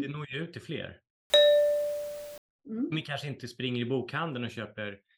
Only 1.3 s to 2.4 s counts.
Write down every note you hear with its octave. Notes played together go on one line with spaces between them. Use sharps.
D5